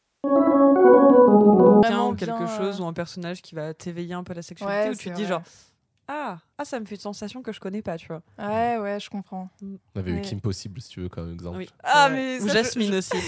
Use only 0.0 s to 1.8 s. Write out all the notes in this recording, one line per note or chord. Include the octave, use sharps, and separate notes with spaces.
C#4
E4
C#4
F#4
B3
C#4
B3
G#3
G#3
F#3
B3
G#3